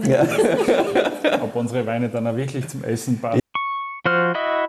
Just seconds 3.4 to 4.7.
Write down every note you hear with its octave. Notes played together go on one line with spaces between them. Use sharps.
C#6
F3 F#4 C5 F6
E4 F#4 D#5 E5 D#6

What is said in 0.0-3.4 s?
Ja, ob unsere Weine dann auch wirklich zum Essen passen.